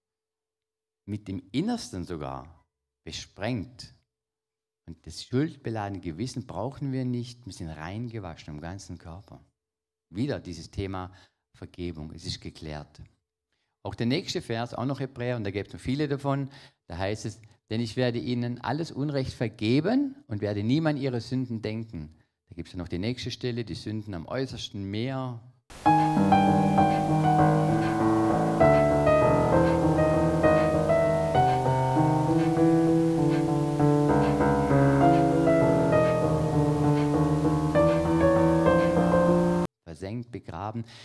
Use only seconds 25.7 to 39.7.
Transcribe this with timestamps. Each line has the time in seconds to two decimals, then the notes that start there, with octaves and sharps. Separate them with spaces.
25.86 D#3 G#5
26.17 G2
26.32 G5
26.47 G#1
26.78 G#1 G5
27.08 D#3
27.24 F#5
27.39 G#1
27.69 A2
28.00 A2
28.30 A1
28.60 D2 E5
28.91 D2
29.06 D#5
29.21 E1
29.52 E2 C5
29.82 D#3
29.98 D#5
30.13 E2
30.43 G#1 D#5
30.74 G#1
30.89 E5
31.04 G#1
31.34 C3 F#5
31.65 C3
31.96 D#3
32.27 E3
32.57 E3
32.87 E3
33.18 D3
33.48 D3
33.79 D3
34.09 C#2
34.40 C#2
34.70 C#3
35.01 E3 F5
35.31 E3
35.47 E5
35.61 E1
35.92 E1 D#5
36.22 D#2
36.53 D3
36.84 D3
37.14 D#2
37.45 D#2
37.75 E2 D5
38.05 E2
38.21 C#5
38.36 E2
38.66 A#1 C5
38.97 A#1
39.12 C5
39.27 F3